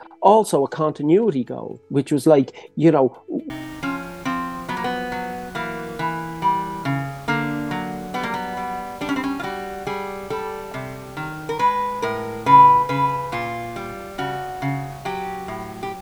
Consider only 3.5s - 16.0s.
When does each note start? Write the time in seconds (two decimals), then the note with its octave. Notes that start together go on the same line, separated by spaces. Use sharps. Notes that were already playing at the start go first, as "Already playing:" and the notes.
Already playing: C3 D#4
3.83 F3 C#4
4.25 F3 C4
4.68 F#3 B3
4.77 A#3
4.84 B3
5.12 F#3
5.55 E3 A#3
5.99 E3
6.42 G3
6.85 C#3
7.28 D3 A#3
7.71 F#3
8.14 G3 B3
8.23 A#3
8.34 B3
8.57 G3
9.01 G3 D4
9.09 C#4
9.16 C4
9.24 C#4
9.39 F4
9.43 G3 F#4
9.87 G3 G#4
10.30 G3 A4
10.74 C3
11.17 D#3
11.49 A#4
11.59 G#3 B4
12.02 A2 A#4
12.46 C#3 B4
12.89 C#3 B4
13.32 A#2 F4
13.76 G3
14.18 C#3 F#4
14.62 C#3
15.05 F#3 G4
15.48 A2
15.83 G4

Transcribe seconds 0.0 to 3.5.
also a continuity goal, which was like, you know,